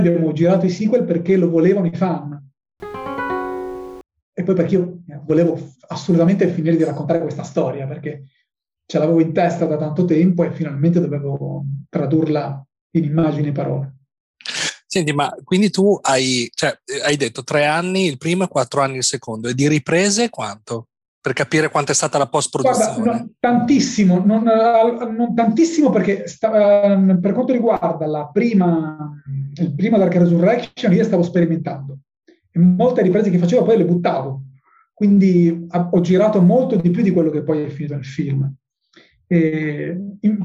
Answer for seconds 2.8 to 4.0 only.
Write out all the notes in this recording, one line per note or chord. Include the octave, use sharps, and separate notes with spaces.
G#4
C4
C#4
B4
F#4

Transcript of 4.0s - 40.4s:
e poi perché io volevo assolutamente finire di raccontare questa storia perché ce l'avevo in testa da tanto tempo e finalmente dovevo tradurla in immagini e parole. Senti, ma quindi tu hai, cioè, hai detto tre anni il primo e quattro anni il secondo, e di riprese quanto? Per capire quanto è stata la post-produzione? Guarda, no, tantissimo, non, non, tantissimo perché sta, uh, per quanto riguarda la prima, il primo Dark Resurrection io stavo sperimentando molte riprese che facevo poi le buttavo, quindi ho girato molto di più di quello che poi è finito nel film. In,